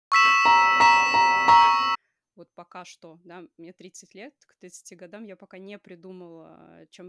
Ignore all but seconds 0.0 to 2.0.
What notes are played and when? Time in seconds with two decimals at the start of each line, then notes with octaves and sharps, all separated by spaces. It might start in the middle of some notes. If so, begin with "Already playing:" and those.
0.12 C#6 E6 B6 E7
0.45 A#5
0.80 A#5 C#6 E6 B6 E7
1.14 A#5
1.48 A#5 C#6 E6 B6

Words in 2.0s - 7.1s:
вот пока что, да, мне 30 лет, к 30 годам я пока не придумала, чем